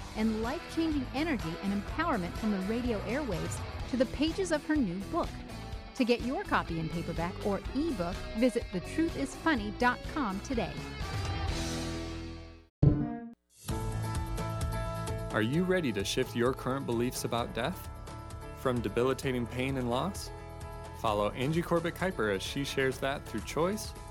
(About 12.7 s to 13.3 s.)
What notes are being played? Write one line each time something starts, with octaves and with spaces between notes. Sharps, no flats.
C#3
D4
A#3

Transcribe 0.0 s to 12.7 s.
and life changing energy and empowerment from the radio airwaves to the pages of her new book. To get your copy in paperback or ebook, visit thetruthisfunny.com today.